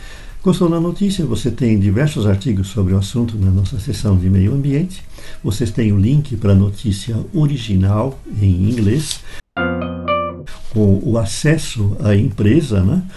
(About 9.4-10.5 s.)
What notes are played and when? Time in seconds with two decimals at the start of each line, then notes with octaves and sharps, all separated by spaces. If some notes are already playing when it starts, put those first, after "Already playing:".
9.57 F2 F3 B3 F5
9.82 D#5
10.08 D5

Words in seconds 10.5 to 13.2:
com o acesso à empresa né,